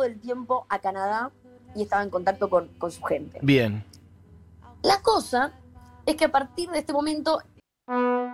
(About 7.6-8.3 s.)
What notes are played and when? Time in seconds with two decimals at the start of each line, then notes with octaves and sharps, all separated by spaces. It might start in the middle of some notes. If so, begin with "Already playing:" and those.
7.89 B3